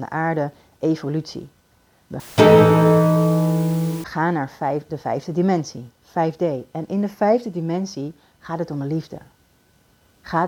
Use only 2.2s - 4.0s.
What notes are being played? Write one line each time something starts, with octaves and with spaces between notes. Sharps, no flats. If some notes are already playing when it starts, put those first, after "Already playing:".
E3 D#4 A4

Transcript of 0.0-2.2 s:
de aarde, evolutie. We